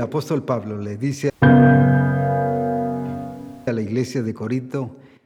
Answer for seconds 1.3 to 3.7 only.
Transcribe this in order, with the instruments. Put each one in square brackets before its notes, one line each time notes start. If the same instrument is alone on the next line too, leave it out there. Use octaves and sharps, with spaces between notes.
[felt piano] F#2 C#3 B3 G6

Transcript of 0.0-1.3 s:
apóstol Pablo le dice